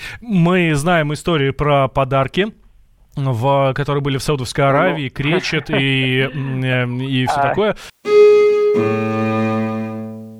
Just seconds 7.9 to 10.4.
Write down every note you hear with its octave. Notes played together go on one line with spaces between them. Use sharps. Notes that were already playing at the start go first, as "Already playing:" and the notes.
G#4
A2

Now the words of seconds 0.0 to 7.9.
Мы знаем истории про подарки в, которые были в Саудовской Аравии, ну, кречет и, и все а, такое.